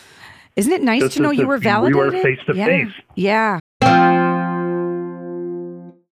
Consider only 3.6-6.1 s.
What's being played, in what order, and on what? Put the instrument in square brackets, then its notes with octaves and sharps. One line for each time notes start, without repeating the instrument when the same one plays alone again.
[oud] F3 C4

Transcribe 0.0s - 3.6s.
Isn't it nice This to know you were we validated? were face to yeah. face. Yeah.